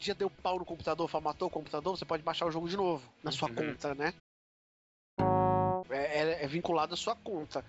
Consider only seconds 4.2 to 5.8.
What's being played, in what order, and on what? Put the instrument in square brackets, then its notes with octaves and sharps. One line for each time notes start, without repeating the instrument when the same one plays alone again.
[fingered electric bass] G#1 [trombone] F#3